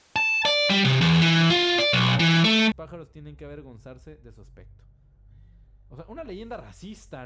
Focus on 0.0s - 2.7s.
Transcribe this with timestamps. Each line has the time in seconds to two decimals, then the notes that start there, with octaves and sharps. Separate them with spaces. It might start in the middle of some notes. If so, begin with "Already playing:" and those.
0.16 A5
0.45 D5
0.70 G3
0.85 C3
1.01 E2
1.22 E3
1.50 F4
1.79 D5
1.93 B1
2.20 E3
2.44 A3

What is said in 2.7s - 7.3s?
pájaros tienen que avergonzarse de su aspecto. O sea, una leyenda racista,